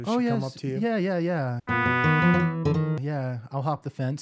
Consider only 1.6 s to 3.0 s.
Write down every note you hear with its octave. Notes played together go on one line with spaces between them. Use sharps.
A#2 B3
B2
D#3
F3
F3
E3
D3
D#3